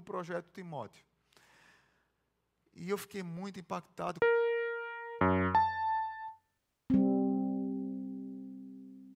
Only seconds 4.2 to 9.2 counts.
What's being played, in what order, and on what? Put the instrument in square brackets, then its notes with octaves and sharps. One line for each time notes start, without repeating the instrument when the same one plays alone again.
[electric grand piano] A#4
F#2
A5
[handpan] G3 C4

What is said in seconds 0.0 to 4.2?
projeto Timóteo. E eu fiquei muito impactado